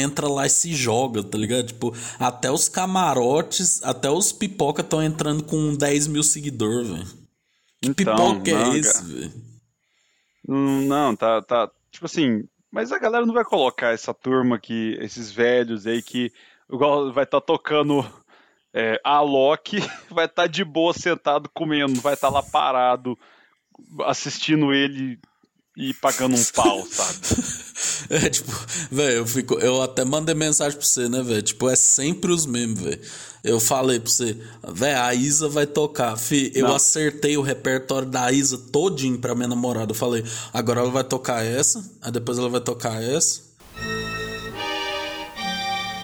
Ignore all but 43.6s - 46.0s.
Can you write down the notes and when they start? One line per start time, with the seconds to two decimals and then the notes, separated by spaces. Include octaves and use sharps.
43.77 A1 A3 E6 A#6
44.53 D#4 G4 B4 D5 G#5 A#5
45.36 A2 F#3 G5 D6 A#6